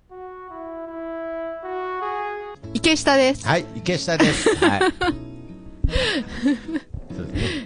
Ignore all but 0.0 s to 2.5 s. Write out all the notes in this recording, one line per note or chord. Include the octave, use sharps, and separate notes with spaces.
F#4
E4
E4
F#4
G#4